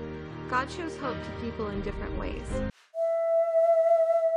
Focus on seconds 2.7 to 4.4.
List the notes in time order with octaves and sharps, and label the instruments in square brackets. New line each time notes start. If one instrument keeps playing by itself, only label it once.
[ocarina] E5